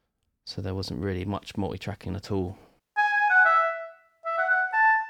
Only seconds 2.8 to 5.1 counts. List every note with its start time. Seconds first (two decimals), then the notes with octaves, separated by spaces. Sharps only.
2.97 G#5
3.13 G#5
3.30 F#5
3.45 E5
4.26 E5
4.38 F#5
4.50 F#5
4.73 A5